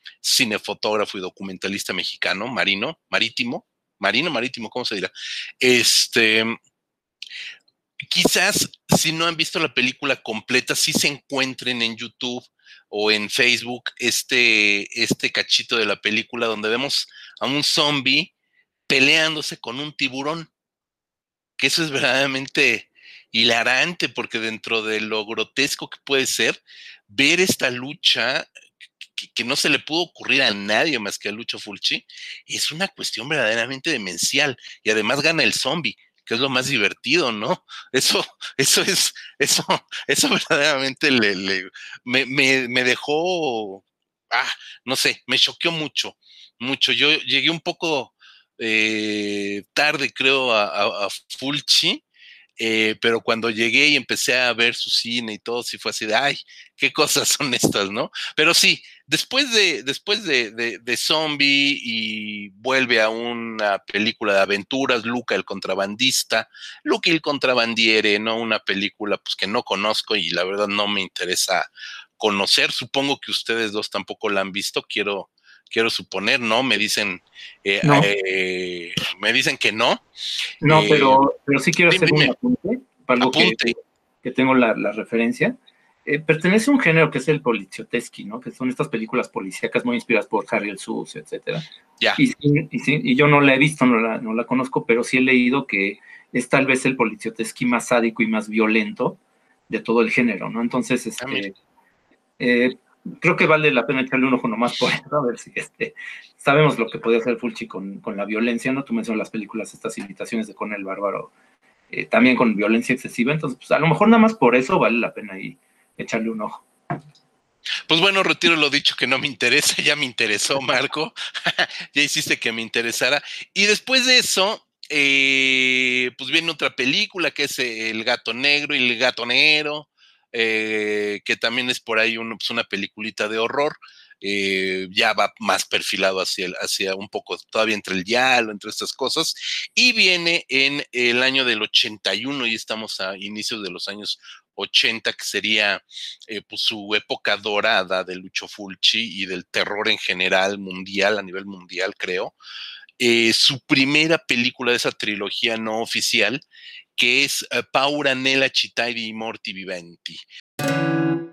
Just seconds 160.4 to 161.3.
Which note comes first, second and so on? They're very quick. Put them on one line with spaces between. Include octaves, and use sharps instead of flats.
D3 C#4 E3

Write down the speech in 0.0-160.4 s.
cinefotógrafo y documentalista mexicano, marino, marítimo, marino, marítimo, ¿cómo se dirá? Este, quizás si no han visto la película completa, sí se encuentren en YouTube o en Facebook este, este cachito de la película donde vemos a un zombie peleándose con un tiburón. Que eso es verdaderamente hilarante porque dentro de lo grotesco que puede ser, ver esta lucha que, no se le pudo ocurrir a nadie más que a Lucho Fulci, es una cuestión verdaderamente demencial. Y además gana el zombie, que es lo más divertido, ¿no? Eso, eso es, eso, eso verdaderamente le, me, me, dejó, ah, no sé, me choqueó mucho, mucho. Yo llegué un poco eh, tarde, creo, a, a Fulci eh, pero cuando llegué y empecé a ver su cine y todo, sí fue así de, ay, qué cosas son estas, ¿no? Pero sí, después de, después de, de, Zombie y vuelve a una película de aventuras, Luca el contrabandista, Luca el contrabandiere, ¿no? Una película pues que no conozco y la verdad no me interesa conocer. Supongo que ustedes dos tampoco la han visto, quiero quiero suponer, ¿no? Me dicen, eh, eh, me dicen que no. No, eh, pero, pero sí quiero hacer un apunte, para algo Que, tengo la, referencia. pertenece a un género que es el policioteschi, ¿no? Que son estas películas policíacas muy inspiradas por Harry el Sus, etcétera. Ya. Y, y, yo no la he visto, no la, no la conozco, pero sí he leído que es tal vez el policioteschi más sádico y más violento de todo el género, ¿no? Entonces, ah, este, creo que vale la pena echarle un ojo nomás por eso, a ver si este, sabemos lo que podía hacer Fulci con, con la violencia, ¿no? Tú mencionas las películas, estas imitaciones de Con el Bárbaro, eh, también con violencia excesiva, entonces, pues a lo mejor nada más por eso vale la pena ahí echarle un ojo. Pues bueno, retiro lo dicho que no me interesa, ya me interesó, Marco, ya hiciste que me interesara. Y después de eso, eh, pues viene otra película que es El gato negro y el gato negro, eh, que también es por ahí pues, una peliculita de horror. Eh, ya va más perfilado hacia, hacia un poco todavía entre el diálogo, entre estas cosas, y viene en el año del 81 y estamos a inicios de los años 80, que sería eh, pues, su época dorada de Lucho Fulci y del terror en general mundial, a nivel mundial, creo. su primera película de esa trilogía no oficial que es eh, Paura Nella Città di Morti Viventi,